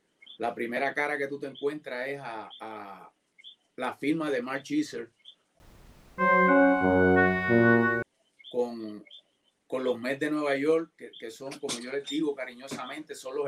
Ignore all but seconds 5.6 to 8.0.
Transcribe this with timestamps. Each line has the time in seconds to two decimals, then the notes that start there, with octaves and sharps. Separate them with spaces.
6.19 F#3 C5
6.48 C#4 F#5
6.82 F#2
7.16 F#4
7.49 A#2